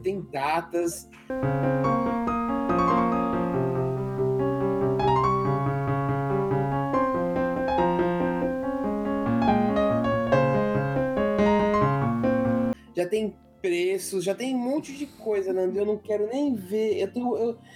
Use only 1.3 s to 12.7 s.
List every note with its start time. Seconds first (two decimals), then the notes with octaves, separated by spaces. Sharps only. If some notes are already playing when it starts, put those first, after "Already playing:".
Already playing: C4
1.43 C#3
1.63 C4
1.84 A#3 C#6
2.06 A#3
2.27 A#3 D#6
2.48 C#4
2.69 F3 D#6
2.79 C#6
2.88 A#3 C6
2.97 C#6
3.11 C#4 D#6
3.33 F3
3.54 C3
3.75 C3
3.96 G3
4.18 C3
4.39 C#4
4.60 G3
4.81 C3
4.99 C3 G#5
5.08 A#5
5.16 C6
5.24 G3 C#6
5.45 C#3
5.66 C#3
5.87 C#3
6.09 C#3
6.30 G3
6.51 C#3
6.72 C#4
6.93 C4 C6
7.14 F3
7.36 C4
7.56 C4
7.68 G#5
7.78 F3 A#5
7.99 F3
8.20 C4
8.42 C4
8.63 C#4
8.84 G#3
9.05 C#4
9.26 A#2
9.42 G#5
9.48 G#3 G5
9.68 C#4
9.76 D#5
9.90 A#2
10.04 C#5
10.12 A#2
10.27 C#5
10.32 C#3 C5
10.54 G#3
10.75 C#3
10.96 C4
11.17 G#3 C#5
11.38 G#3
11.46 A#5
11.59 G#3
11.74 C6
11.81 C#3
12.01 A#2 C#6
12.24 C4
12.45 A#2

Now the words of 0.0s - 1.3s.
tem datas,